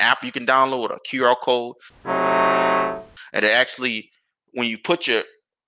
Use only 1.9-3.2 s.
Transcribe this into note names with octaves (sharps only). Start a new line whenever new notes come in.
C3 F#3 A3 D#4 E4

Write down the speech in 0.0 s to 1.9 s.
app you can download a QR code,